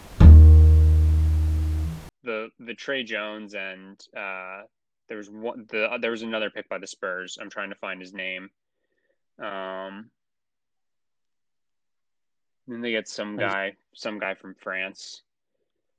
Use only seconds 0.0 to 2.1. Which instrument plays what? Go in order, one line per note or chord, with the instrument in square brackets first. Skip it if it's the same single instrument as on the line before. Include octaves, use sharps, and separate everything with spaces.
[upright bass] D#2 D#3